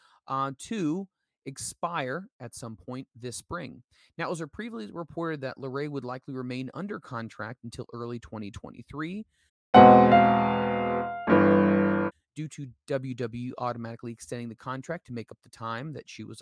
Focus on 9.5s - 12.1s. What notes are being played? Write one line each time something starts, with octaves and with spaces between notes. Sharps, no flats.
E2 B2 G#3 C4 F#5
F5
G1 G2 E3